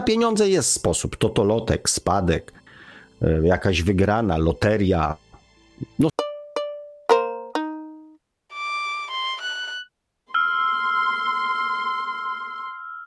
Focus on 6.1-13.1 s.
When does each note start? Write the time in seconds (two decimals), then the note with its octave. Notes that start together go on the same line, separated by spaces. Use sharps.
6.19 D5
6.56 D5
7.09 A#3 A#4 C5
7.55 D#4
8.54 D6
9.11 C6
9.41 F#6
10.34 C6 E6 F6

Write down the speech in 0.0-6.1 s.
pieniądze jest sposób, totolotek, spadek, e, jakaś wygrana, loteria. No